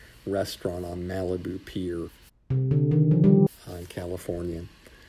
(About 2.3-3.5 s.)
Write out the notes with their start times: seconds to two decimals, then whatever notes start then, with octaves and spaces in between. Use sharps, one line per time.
2.50 C3
2.71 D3
2.91 D#3
3.11 F3
3.24 G3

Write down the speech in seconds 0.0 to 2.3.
restaurant on Malibu Pier